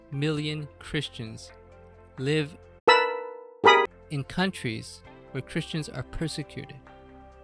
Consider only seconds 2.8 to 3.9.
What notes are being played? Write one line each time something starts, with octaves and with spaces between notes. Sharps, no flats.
A#4 B4 A5 B5 E6
G4 G#4 A#4 B5 D#6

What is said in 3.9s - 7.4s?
in countries where Christians are persecuted.